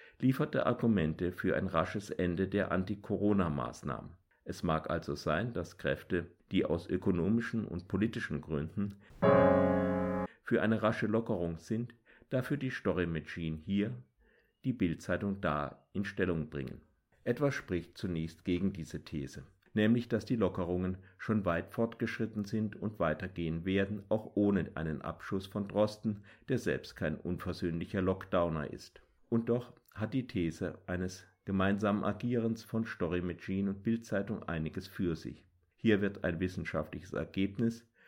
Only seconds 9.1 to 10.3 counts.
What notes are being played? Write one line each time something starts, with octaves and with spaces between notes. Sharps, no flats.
F#2 C#3 G#3 C4 C#5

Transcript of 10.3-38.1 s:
für eine rasche Lockerung sind, dafür die Story-Machine hier, die Bildzeitung da, in Stellung bringen. Etwas spricht zunächst gegen diese These, nämlich dass die Lockerungen schon weit fortgeschritten sind und weitergehen werden, auch ohne einen Abschuss von Drosten, der selbst kein unversöhnlicher Lockdowner ist. Und doch hat die These eines gemeinsamen Agierens von Story Machine und Bildzeitung einiges für sich. Hier wird ein wissenschaftliches Ergebnis,